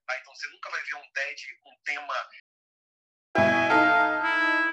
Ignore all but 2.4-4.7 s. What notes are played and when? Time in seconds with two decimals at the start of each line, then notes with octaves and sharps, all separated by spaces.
3.35 B2 E4 G#5
3.70 D#4 A4 F5
4.23 E4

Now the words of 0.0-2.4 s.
tá? Então você nunca vai ver um TED com um tema